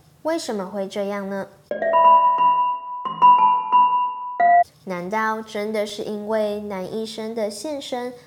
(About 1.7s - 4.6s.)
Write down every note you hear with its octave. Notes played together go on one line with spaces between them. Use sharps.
D5
E5
B5
B5
B5
C6
B5
A5
B5
F5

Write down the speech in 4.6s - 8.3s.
难道真的是因为男医生的现身